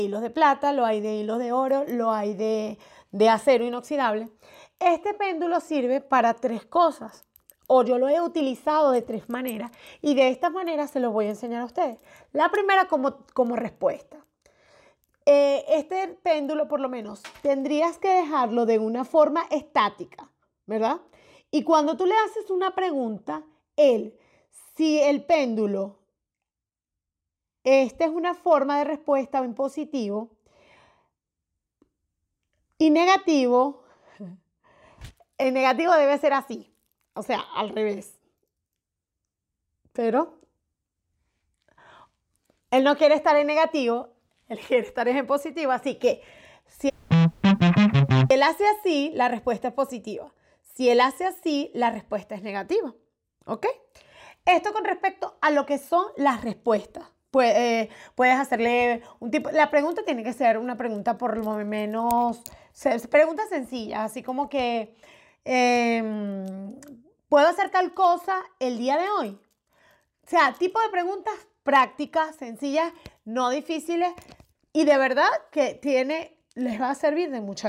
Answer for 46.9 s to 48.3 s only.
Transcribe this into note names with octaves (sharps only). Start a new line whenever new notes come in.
E3
G3
F3
G#3
C#3
C3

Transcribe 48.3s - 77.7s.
él hace así, la respuesta es positiva. Si él hace así, la respuesta es negativa. ¿Ok? Esto con respecto a lo que son las respuestas. Eh, puedes hacerle un tipo, la pregunta tiene que ser una pregunta por lo menos, preguntas sencillas, así como que, em, ¿puedo hacer tal cosa el día de hoy? O sea, tipo de preguntas prácticas, sencillas, no difíciles y de verdad que tiene, les va a servir de mucha